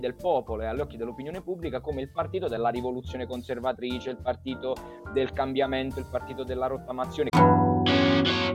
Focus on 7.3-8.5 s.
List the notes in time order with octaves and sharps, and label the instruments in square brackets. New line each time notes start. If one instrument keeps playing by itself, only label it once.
[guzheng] E2 G2 F#3
[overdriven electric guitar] E3 C#4
E3 C#5